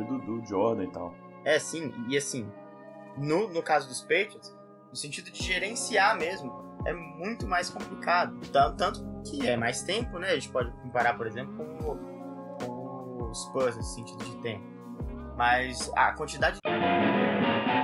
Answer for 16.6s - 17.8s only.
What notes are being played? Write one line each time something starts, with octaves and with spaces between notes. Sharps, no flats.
A2 F4 A4 D#5
F#2 F4 B4
G#3 A3 C#4 E4 B4
F#3 G#3 B3
A2 A#3 B3 G4 C#5 A#5
B3 C4 B4 F#5 A5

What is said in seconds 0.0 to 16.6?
do, do Jordan e tal. É, sim, e assim, no, no caso dos Patriots, no sentido de gerenciar mesmo, é muito mais complicado. Tanto, tanto que é mais tempo, né? A gente pode comparar, por exemplo, com Spurs nesse sentido de tempo. Mas a quantidade